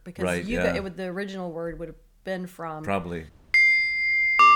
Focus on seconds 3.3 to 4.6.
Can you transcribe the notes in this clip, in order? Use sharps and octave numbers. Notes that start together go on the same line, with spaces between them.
C7
D6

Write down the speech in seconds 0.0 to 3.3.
because Right, you yeah. got, it would the original word would have been from Probably.